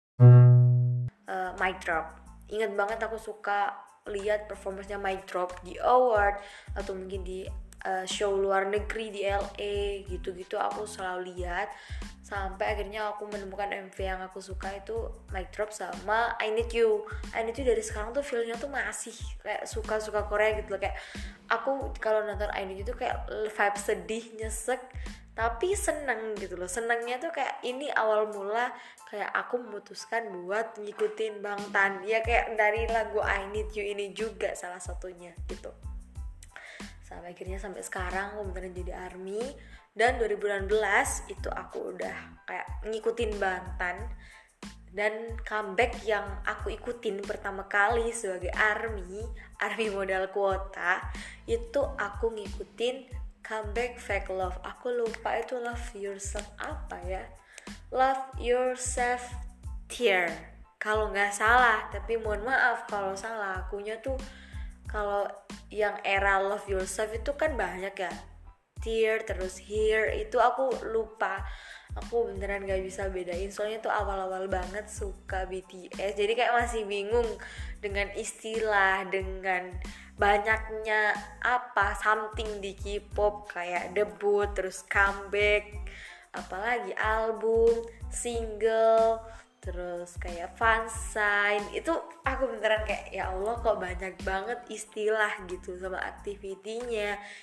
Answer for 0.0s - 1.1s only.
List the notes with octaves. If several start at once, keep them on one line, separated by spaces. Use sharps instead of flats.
B2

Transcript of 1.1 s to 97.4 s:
uh, Mic Drop. Ingat banget aku suka lihat performance-nya Mic Drop di award atau mungkin di uh, show luar negeri di LA gitu-gitu aku selalu lihat sampai akhirnya aku menemukan MV yang aku suka itu Mic Drop sama I Need You. I Need You dari sekarang tuh feelnya tuh masih kayak suka-suka Korea gitu loh. Kayak aku kalau nonton I Need You tuh kayak vibe sedih nyesek tapi seneng gitu loh. Senengnya tuh kayak ini awal mula kayak aku memutuskan buat ngikutin Bang Tan. Ya kayak dari lagu I Need You ini juga salah satunya gitu sampai akhirnya sampai sekarang aku beneran jadi army. Dan 2019 itu aku udah kayak ngikutin Bantan. Dan comeback yang aku ikutin pertama kali sebagai army army modal kuota itu aku ngikutin comeback fake love. Aku lupa itu love yourself apa ya? Love yourself tear. Kalau nggak salah tapi mohon maaf kalau salah akunya tuh kalau yang era love yourself itu kan banyak ya. Tear terus here itu aku lupa. Aku beneran gak bisa bedain soalnya tuh awal-awal banget suka BTS jadi kayak masih bingung dengan istilah dengan banyaknya apa something di K-pop kayak debut terus comeback apalagi album single terus kayak fansign itu aku beneran kayak ya Allah kok banyak banget istilah gitu sama aktivitinya